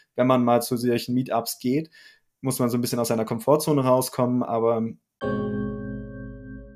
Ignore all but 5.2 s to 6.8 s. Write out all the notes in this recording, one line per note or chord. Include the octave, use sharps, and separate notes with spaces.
G#1 B2 G#3 C4 C#5 G6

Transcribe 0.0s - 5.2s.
wenn man mal zu solchen Meetups geht, muss man so ein bisschen aus seiner Komfortzone rauskommen, aber